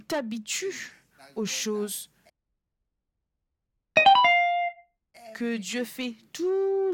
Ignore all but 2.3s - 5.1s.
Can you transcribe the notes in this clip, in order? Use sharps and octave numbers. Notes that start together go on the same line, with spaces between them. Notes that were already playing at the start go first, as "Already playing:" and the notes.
D#5
G5
B5
F5